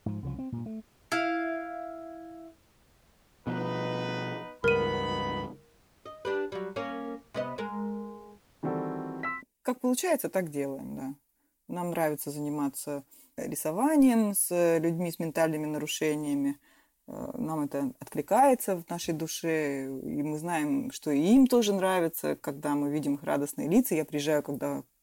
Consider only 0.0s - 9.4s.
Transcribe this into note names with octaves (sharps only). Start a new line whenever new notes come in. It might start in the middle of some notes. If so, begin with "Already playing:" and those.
G#2 F3
C2 C#3 F3
C4
G2 A#2
A3
E4 F5
B2 F3 B3 D#4 B4
C#2 G2 B3 D#4 A#4 B5 D#7
D#5
D4 G4 B4
F#3 G3
A#3 C#4 C#5
C3 B3 D#5
G#3 A#4
D#3 E3 G3 C4 F#4 A4
C6 E6 B6